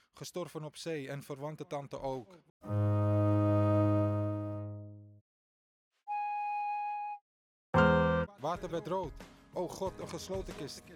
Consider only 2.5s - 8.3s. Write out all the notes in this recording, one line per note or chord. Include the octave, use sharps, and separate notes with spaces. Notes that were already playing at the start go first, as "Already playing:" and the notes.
G#2 D#4
G#5
E2 G#3 C5 D6 F6